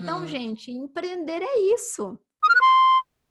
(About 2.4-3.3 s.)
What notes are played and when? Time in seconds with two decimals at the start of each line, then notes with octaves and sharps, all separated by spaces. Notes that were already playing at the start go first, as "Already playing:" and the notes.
2.43 D#6
2.49 F6
2.55 F#6
2.61 C6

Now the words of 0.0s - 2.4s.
Então, gente, empreender é isso?